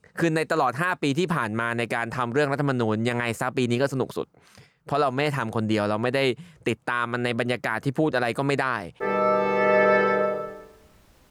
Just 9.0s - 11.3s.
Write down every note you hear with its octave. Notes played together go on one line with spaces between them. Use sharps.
B2 D#3 G3 G4 A4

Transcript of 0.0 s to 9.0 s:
คือในตลอด 5 ปีที่ผ่านมาในการทำเรื่องรัฐธรรมนูญยังไงซะปีนี้ก็สนุกสุด เพราะเราไม่ได้ทำคนเดียวเราไม่ได้ติดตามมันในบรรยากาศที่พูดอะไรก็ไม่ได้